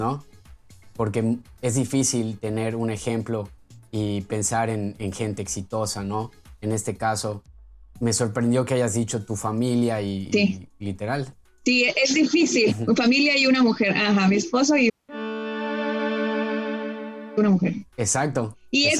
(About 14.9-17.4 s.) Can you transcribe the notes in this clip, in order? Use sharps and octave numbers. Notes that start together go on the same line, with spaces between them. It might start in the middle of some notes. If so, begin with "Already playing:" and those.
A3 D4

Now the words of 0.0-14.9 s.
¿no? Porque es difícil tener un ejemplo y pensar en, gente exitosa, ¿no? En este caso, me sorprendió que hayas dicho tu familia y, literal. Sí, es difícil. Mi familia y una mujer. Ajá, mi esposo y